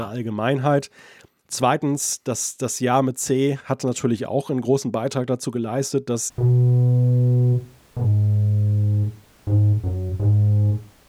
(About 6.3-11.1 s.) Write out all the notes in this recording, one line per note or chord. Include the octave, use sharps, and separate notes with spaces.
B2
B2
G#2
G#2
F#2
G#2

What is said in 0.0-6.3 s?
bei der Allgemeinheit. Zweitens, das, das Jahr mit C hat natürlich auch einen großen Beitrag dazu geleistet, dass